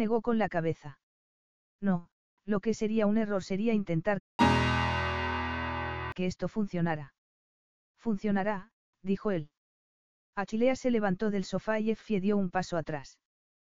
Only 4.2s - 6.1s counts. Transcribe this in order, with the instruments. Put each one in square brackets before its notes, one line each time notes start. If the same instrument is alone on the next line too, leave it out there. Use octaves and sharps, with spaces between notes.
[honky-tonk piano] E2 B2 G#3 A#5